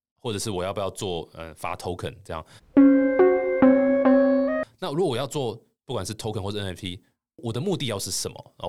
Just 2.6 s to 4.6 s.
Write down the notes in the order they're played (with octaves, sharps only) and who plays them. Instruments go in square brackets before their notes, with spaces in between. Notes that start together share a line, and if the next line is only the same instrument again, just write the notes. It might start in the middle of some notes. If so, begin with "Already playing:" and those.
[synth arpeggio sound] C#4 [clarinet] C5
[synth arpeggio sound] F#4
[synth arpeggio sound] C4 [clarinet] C#5
[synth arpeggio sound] C4 [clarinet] C#5
[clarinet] D#5